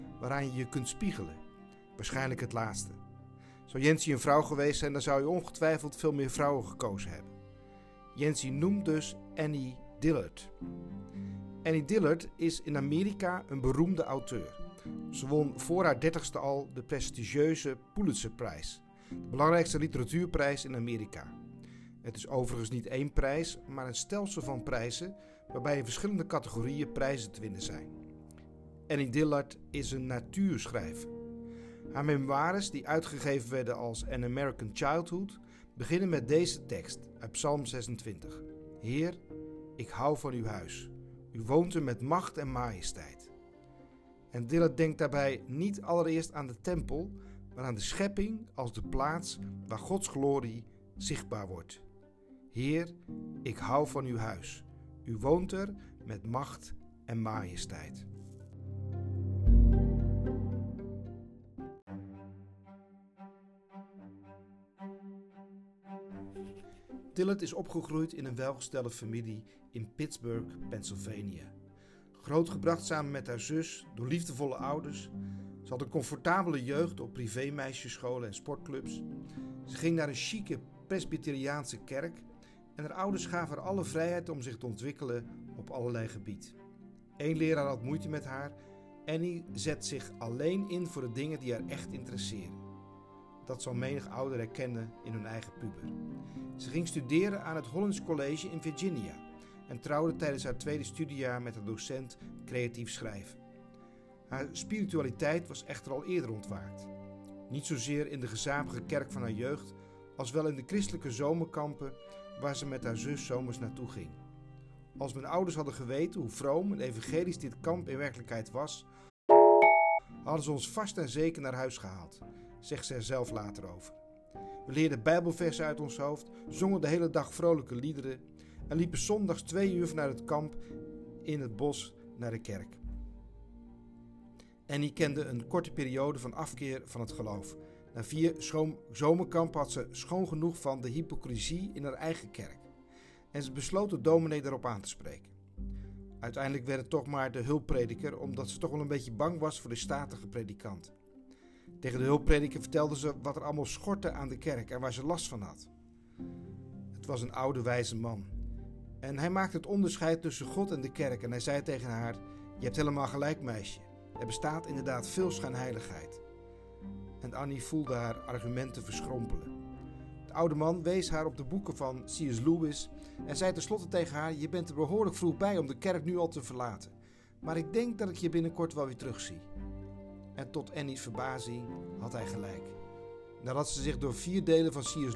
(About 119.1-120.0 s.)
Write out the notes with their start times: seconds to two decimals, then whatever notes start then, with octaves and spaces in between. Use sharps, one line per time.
119.29 F4 G#4 D5 E5 G#5 A#5
119.62 E5 G#5 A5 C#7